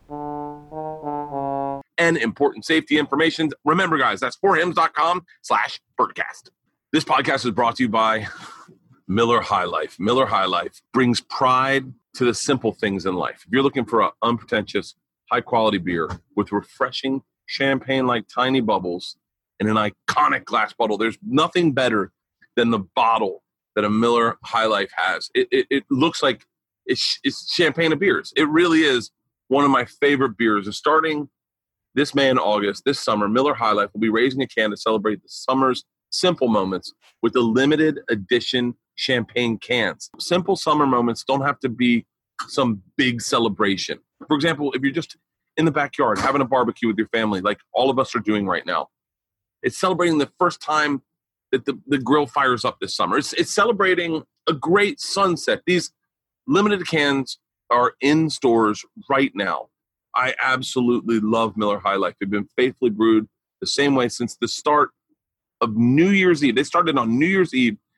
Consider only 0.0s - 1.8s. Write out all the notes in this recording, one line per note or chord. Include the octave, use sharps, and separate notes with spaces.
D3
D#3
D3
C#3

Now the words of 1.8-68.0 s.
and important safety information. Remember, guys, that's forhims.com slash Bertcast. This podcast is brought to you by Miller High Life. Miller High Life brings pride to the simple things in life. If you're looking for an unpretentious, high quality beer with refreshing champagne like tiny bubbles in an iconic glass bottle, there's nothing better than the bottle that a Miller High Life has. It, it, it looks like it's, it's champagne of beers. It really is one of my favorite beers. It's starting this May and August, this summer, Miller High Life will be raising a can to celebrate the summer's simple moments with the limited edition champagne cans. Simple summer moments don't have to be some big celebration. For example, if you're just in the backyard having a barbecue with your family, like all of us are doing right now, it's celebrating the first time that the, the grill fires up this summer. It's, it's celebrating a great sunset. These limited cans are in stores right now. I absolutely love Miller High Life. They've been faithfully brewed the same way since the start of New Year's Eve. They started on New Year's Eve